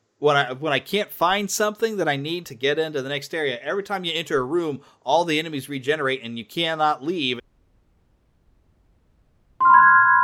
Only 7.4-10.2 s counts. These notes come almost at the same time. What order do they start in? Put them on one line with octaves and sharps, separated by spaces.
C6 F6 B5 G#6 F#6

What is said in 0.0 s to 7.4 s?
when I when I can't find something that I need to get into the next area, every time you enter a room, all the enemies regenerate and you cannot leave